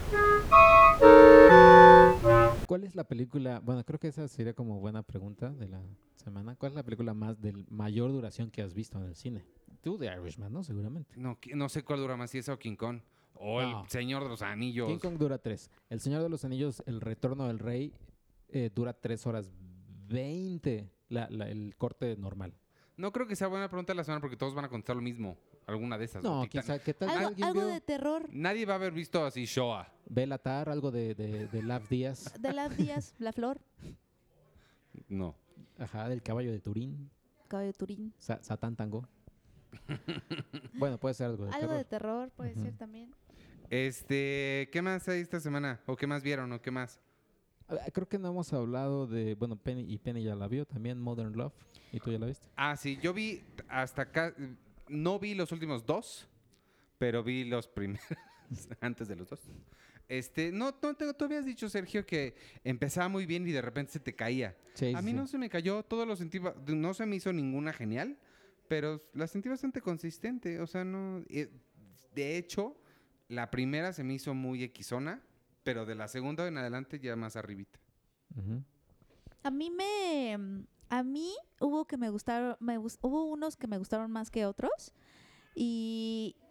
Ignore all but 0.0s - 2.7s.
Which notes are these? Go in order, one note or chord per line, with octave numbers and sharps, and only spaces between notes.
G#4
E5 C#6 D#6
D#4 A4 A#4 C#5
F3 F#4 B4 A5
A#2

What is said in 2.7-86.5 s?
¿Cuál es la película? Bueno, creo que esa sería como buena pregunta de la semana. ¿Cuál es la película más de mayor duración que has visto en el cine? Tú de Irishman, ¿no? Seguramente. No, sé cuál dura más, si esa o King Kong. O No. el Señor de los Anillos. King Kong dura tres. El Señor de los Anillos, El Retorno del Rey, eh, dura tres horas veinte. La- la- el corte normal. No creo que sea buena pregunta de la semana porque todos van a contestar lo mismo. Alguna de esas. No, quizá, ¿qué tal? Algo, ¿Alguien algo vio de terror. Nadie va a haber visto así Shoah. Belatar, algo de, de, de Lav Díaz? De las días, la flor, No. Ajá, del caballo de Turín. caballo de Turín. Sa- Satán Tango. bueno, puede ser algo de Algo de terror. terror puede ser también. Este, ¿qué más hay esta semana? ¿O qué más vieron? ¿O qué más? Ah, Creo que no hemos hablado de. Bueno, Penny y Penny ya la vio también, Modern Love. ¿Y tú ya la viste? Ah, sí, yo vi hasta acá. No vi los últimos dos, pero vi los primeros antes de los dos. Este, no, no te- tú habías dicho, Sergio, que empezaba muy bien y de repente se te caía. Sí, A mí sí. no se me cayó, todo lo sentí, no se me hizo ninguna genial, pero la sentí bastante consistente. O sea, no. eh, De hecho, la primera se me hizo muy equisona, pero de la segunda en adelante ya más arribita. A mí me... A mí hubo que me gustaron, me hubo unos que me gustaron más que otros y,